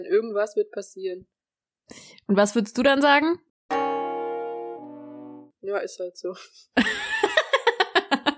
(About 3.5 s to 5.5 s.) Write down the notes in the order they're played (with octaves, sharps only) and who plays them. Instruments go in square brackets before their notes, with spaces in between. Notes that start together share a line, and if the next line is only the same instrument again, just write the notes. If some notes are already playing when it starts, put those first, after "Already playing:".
[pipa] D#3 G3 C#4 [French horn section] F4 A#4
[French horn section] B2 D4